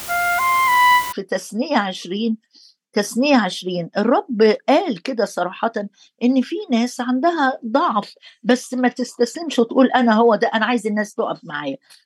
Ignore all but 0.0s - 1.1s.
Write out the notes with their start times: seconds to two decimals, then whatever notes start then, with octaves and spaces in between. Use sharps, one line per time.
0.10 F5
0.39 C6
0.68 B5